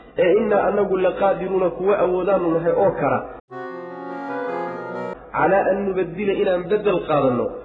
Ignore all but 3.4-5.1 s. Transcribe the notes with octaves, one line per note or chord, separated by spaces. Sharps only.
C3 F#4
F3
C#4
A#3 A#4
C3 B4
F3 G#4
B2 A#4
F#3
A#4